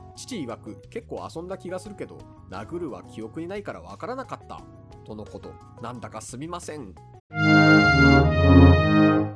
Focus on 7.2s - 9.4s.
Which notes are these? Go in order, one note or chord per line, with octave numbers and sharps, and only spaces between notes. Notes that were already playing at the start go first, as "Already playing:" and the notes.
G#2 D#3 F5
D#2 C#3
F2 C#3 D#5
G#2 D#3